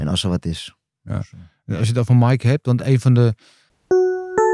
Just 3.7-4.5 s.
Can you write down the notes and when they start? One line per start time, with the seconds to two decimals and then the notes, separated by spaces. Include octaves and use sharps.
3.91 F#4
4.38 A4